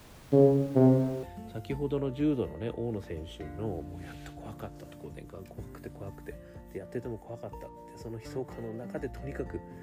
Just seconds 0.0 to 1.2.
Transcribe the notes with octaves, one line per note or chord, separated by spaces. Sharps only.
C#3
C3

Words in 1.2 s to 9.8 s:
先ほどの柔道のね大野選手のもうやっと怖かったと5年間怖くて怖くて でやってても怖かったってその悲壮感の中でとにかく